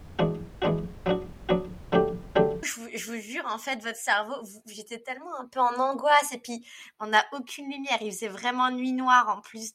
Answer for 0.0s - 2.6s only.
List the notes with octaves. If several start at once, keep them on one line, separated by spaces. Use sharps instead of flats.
E3 G#3 B3 D4 F#4
E3 G#3 B3 D4 F#4
F#3 B3 D4 F#4
F#3 B3 D4 F#4
D3 F#3 A3 D4 G4
D3 F#3 A3 D4 G4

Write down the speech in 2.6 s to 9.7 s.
Je vous, jure, en fait, votre cerveau, j'étais tellement un peu en angoisse et puis on n'a aucune lumière. Il faisait vraiment nuit noire en plus.